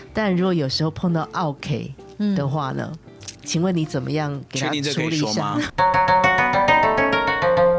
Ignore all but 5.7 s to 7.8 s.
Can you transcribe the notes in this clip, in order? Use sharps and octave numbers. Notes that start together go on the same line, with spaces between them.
F#3
F#3
F#3
F#4
B3
G3
D#4
A3
C#4
A#4
F#4
F3
F3